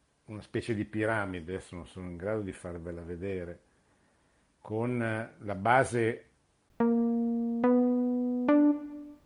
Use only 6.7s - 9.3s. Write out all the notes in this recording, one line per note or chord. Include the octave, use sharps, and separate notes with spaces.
A#3
B3
D4